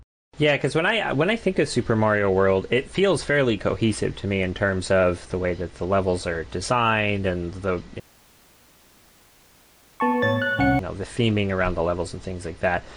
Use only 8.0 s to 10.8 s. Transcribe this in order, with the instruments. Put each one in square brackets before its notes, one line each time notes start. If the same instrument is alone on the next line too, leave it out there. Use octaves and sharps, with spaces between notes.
[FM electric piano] B3 A5 C#6
A2 C#5 A6
F#6
C2 C#4 F#5 C#7